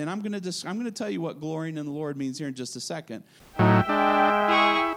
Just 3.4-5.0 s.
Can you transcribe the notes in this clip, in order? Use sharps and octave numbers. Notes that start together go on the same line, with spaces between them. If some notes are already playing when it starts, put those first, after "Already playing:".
A2 F#3 D#4 E5 G5
G#3 D4
E4 G#4 C#6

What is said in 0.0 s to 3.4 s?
And I'm going to just, I'm going to tell you what glorying in the Lord means here in just a second.